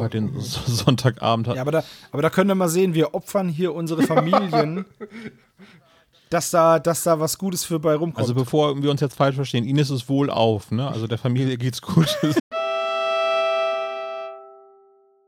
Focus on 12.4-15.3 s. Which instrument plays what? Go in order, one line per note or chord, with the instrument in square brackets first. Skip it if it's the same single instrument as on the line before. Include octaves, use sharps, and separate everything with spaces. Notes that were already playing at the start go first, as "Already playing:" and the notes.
[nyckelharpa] G4 E5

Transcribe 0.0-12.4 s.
halt den Sonntagabend. Ja, aber da, aber da könnt ihr mal sehen, wir opfern hier unsere Familien, dass da, dass da was Gutes für bei rumkommt. also bevor wir uns jetzt falsch verstehen, Ines ist wohl auf, ne? Also der Familie geht's gut.